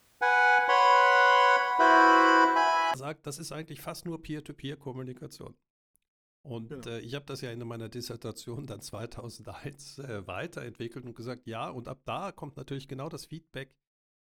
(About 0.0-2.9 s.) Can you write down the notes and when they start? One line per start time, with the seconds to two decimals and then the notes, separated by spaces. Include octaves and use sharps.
0.22 B4 F#5 G#5
0.69 B4 C#5 F#5 B5 C6
1.79 E4 F#4 B4 C5 E5 B5
2.56 E5 G#5 B5